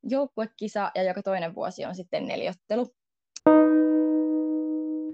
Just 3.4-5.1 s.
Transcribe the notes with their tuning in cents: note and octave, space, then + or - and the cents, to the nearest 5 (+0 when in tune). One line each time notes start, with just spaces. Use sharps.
D#4 -5 B4 +0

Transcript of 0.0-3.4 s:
joukkuekisa ja joka toinen vuosi on sitten neljottelu.